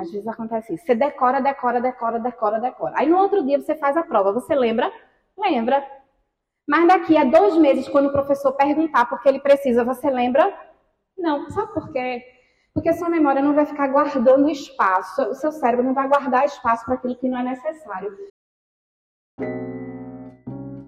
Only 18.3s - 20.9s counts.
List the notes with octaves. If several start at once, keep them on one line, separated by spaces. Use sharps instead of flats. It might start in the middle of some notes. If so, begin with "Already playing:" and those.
B1 C4 F#4 A4 D#5 B6
C2 C#4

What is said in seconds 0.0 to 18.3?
Às vezes acontece isso. Você decora, decora, decora, decora, decora. Aí no outro dia você faz a prova. Você lembra? Lembra. Mas daqui a dois meses, quando o professor perguntar porque ele precisa, você lembra? Não. Sabe por quê? Porque a sua memória não vai ficar guardando espaço, o seu cérebro não vai guardar espaço para aquilo que não é necessário.